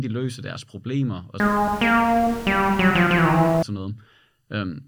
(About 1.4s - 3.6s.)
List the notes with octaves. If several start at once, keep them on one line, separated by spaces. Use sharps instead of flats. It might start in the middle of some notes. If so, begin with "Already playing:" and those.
Already playing: G#3
A#3
G3
F#3
F3
F3
E3
D#3
E3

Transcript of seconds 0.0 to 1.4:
de løser deres problemer og